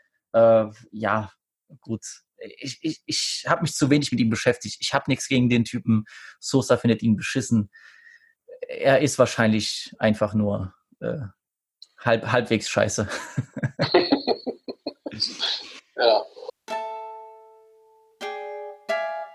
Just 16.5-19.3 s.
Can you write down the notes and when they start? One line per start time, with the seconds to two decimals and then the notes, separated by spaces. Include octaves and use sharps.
16.68 A4 E5 A5
18.21 G#4 D5 G5
18.89 D5 E5 F5 G#5